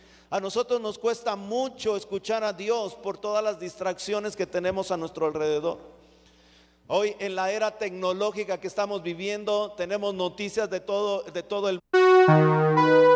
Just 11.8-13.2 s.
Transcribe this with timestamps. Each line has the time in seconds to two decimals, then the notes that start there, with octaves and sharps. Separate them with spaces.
11.93 F#4
12.28 D#3
12.77 B4